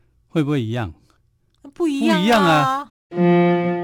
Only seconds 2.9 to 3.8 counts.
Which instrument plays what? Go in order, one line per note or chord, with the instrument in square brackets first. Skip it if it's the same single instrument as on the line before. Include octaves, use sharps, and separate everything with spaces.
[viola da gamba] F3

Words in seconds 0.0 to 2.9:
会不会一样？不一样啊，不一样啊！